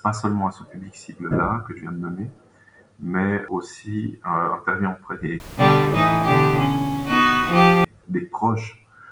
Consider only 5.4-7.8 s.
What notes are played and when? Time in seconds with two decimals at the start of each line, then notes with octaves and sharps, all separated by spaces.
5.58 B2 D3 G3
5.92 A2 E3 D#4
6.24 B2 D3 G4
6.59 C#4
7.08 B3 D#4 F#4
7.50 F3 G4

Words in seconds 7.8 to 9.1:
des proches